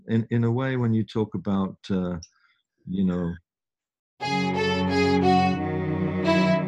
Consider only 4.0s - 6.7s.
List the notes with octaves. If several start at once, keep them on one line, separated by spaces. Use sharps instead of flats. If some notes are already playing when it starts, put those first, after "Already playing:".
F#2 C#3 F#3 G#4
A4
G#4
F#4
F#2 D#3 F#3
E4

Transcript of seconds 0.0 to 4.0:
in in a way, when you talk about, uh, you know,